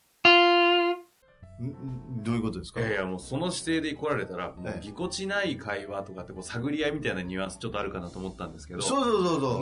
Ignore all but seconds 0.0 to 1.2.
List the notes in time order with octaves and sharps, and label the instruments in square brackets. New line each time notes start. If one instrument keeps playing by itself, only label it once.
[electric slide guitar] F4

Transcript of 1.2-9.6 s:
どういうことですか？いやいや、もうその姿勢で来られたら、もうええぎこちない会話とかってこう探り合いみたいなニュアンスちょっとあるかなと思ったんですけど、そうそうそうそう。